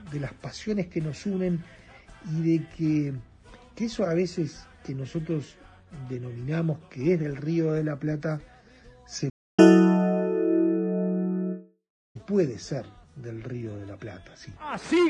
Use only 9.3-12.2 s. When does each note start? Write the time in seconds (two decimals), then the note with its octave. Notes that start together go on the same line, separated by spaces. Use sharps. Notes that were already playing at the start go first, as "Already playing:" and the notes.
9.59 F#3 E4 F#4 A4 D#5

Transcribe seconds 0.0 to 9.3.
de las pasiones que nos unen y de que, que eso a veces que nosotros denominamos que es del Río de la Plata, se